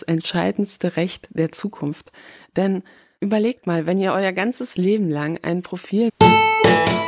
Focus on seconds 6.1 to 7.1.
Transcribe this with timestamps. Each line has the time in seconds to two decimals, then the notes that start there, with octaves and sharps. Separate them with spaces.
6.21 A4
6.64 E3
6.87 E4